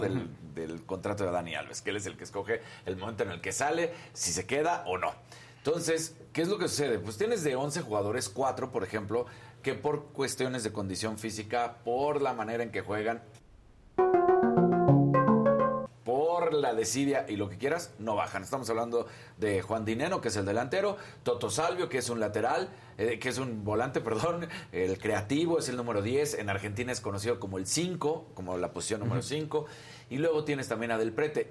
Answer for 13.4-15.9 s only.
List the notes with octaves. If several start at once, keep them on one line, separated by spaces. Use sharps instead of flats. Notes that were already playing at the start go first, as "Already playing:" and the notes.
F#4
F4
F#4
A#3
F3
F4
C#3
C5
A3
C#5
C5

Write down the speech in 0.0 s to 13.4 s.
Del, del contrato de Dani Alves, que él es el que escoge el momento en el que sale, si se queda o no. Entonces, ¿qué es lo que sucede? Pues tienes de 11 jugadores, 4, por ejemplo, que por cuestiones de condición física, por la manera en que juegan,